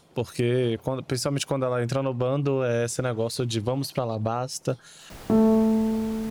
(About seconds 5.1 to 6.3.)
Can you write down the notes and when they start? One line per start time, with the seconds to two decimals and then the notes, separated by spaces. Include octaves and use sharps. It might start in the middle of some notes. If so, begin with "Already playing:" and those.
5.30 A3